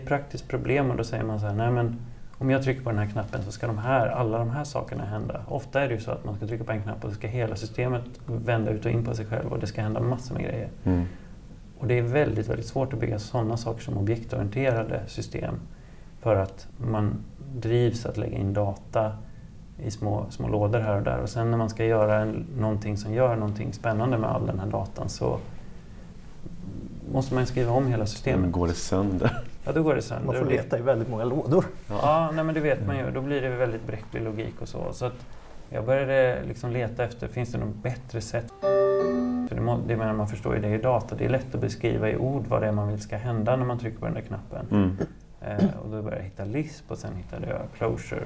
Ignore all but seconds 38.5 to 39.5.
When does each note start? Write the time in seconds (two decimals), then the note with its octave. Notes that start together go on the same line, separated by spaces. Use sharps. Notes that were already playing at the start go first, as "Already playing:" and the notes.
Already playing: G4
38.62 C3 G3 D4
38.99 E2 F#4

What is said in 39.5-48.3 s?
För det, må, det menar man förstår ju, det är ju data. Det är lätt att beskriva i ord vad det är man vill ska hända när man trycker på den där knappen. Mm. Eh, och då började jag hitta Lisp och sen hittade jag Closure.